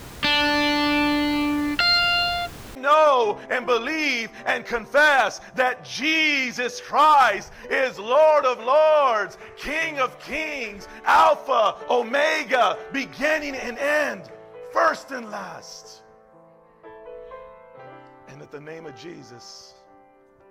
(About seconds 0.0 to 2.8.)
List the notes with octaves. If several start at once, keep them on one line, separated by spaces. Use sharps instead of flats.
D4
F5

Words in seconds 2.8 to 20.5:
know and believe and confess that Jesus Christ is Lord of Lords, King of Kings, Alpha, Omega, beginning and end, first and last. And at the name of Jesus,